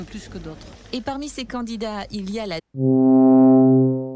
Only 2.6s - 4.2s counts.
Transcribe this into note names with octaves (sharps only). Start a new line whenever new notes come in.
C3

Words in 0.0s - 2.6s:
plus que d'autres. Et parmi ces candidats, il y a la